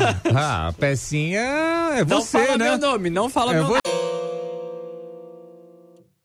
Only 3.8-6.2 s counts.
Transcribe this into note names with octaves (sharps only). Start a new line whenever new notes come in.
E3 F3 A#3 C5 C#5